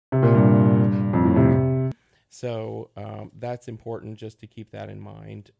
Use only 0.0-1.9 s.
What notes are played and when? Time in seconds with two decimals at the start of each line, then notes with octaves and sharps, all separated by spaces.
0.12 C3
0.23 A#2
0.35 G2
1.13 F2
1.25 A2
1.36 C3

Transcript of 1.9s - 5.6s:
So um, that's important just to keep that in mind.